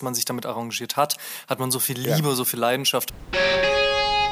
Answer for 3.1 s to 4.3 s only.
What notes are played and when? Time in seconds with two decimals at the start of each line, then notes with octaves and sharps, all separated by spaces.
3.34 F#3 G4 C#5
3.64 G#4